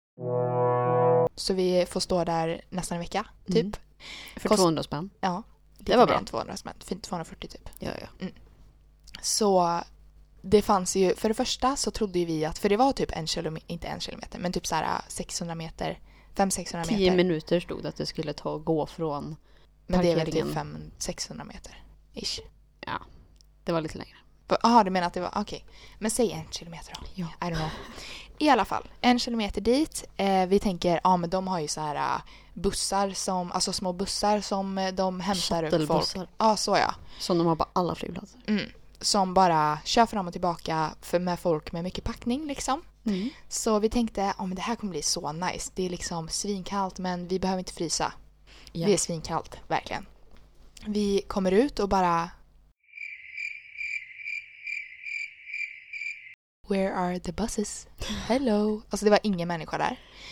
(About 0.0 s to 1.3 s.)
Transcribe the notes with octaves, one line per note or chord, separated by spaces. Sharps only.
B2 E3
E3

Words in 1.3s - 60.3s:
Så vi får stå där nästan en vecka, typ. Mm. För kost- 200 spänn. Ja. Det var bra. än 200 spänn, fint 240 typ. Ja, ja. Så det fanns ju, för det första så trodde ju vi att, för det var typ en kilometer, inte en kilometer, men typ så här 600 meter, 500-600 10 meter. minuter stod det att det skulle ta gå från... Men det är väl typ parkeringen. 500-600 meter, ish. Ja, Det var lite längre. Jaha, du menar att det var, okej. Men säg en kilometer då. Ja. I don't know. I alla fall, en kilometer dit. Eh, vi tänker, ja men de har ju så här eh, bussar som, alltså små bussar som eh, de hämtar upp folk. Ja, så ja. Som de har på alla flygplatser. Mm. Som bara kör fram och tillbaka för med folk med mycket packning liksom. Mm. Så vi tänkte, ja men det här kommer bli så nice. Det är liksom svinkallt men vi behöver inte frysa. Ja. Det är svinkallt, verkligen. Vi kommer ut och bara... Where are the buses? Hello! Alltså det var ingen människa där.